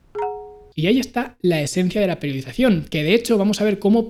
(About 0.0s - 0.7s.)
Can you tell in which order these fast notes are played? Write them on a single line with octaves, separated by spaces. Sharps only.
G#4 A#5 F#5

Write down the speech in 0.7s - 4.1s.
Y ahí está la esencia de la periodización, que de hecho vamos a ver cómo